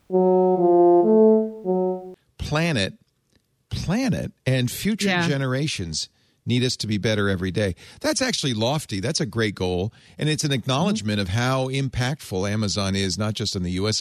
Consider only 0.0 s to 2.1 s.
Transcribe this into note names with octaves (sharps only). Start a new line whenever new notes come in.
F#3
F3
A3
F#3